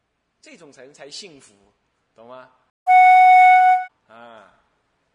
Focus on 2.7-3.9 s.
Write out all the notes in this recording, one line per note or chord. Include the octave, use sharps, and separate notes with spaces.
F#5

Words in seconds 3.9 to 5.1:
啊，